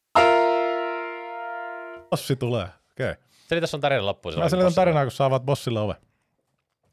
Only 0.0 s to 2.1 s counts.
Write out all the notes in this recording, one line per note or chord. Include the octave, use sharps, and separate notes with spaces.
F4 A#4 E5 F5 A#5 E6